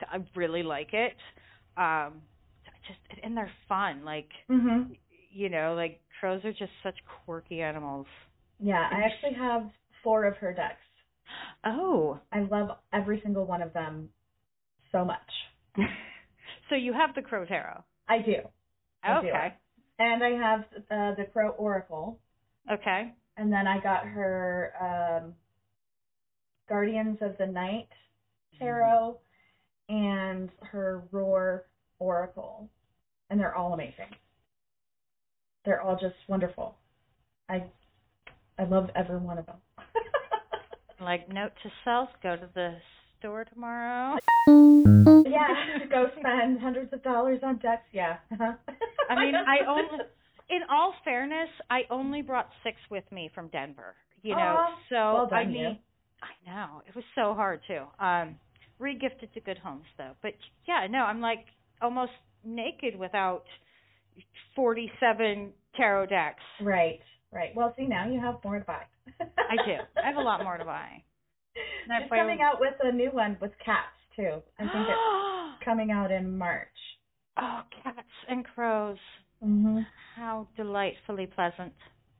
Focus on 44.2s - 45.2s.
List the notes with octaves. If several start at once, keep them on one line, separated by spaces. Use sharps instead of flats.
A#5
D4
G#2
D#4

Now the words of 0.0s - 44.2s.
I really like it. Um, just and they're fun. Like Mhm. you know, like crows are just such quirky animals. Yeah, I actually have four of her decks. Oh, I love every single one of them so much. so you have the Crow Tarot. I do. I do. Okay. And I have uh, the Crow Oracle, Okay. and then I got her um, Guardians of the Night Tarot and her Roar Oracle, and they're all amazing. They're all just wonderful. I I love every one of them. Like note to self: go to the store tomorrow.